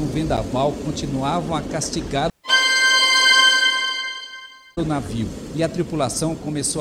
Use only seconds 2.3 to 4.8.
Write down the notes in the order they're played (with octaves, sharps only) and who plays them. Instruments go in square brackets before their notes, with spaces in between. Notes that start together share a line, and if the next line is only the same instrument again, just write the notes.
[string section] C6 G6 C7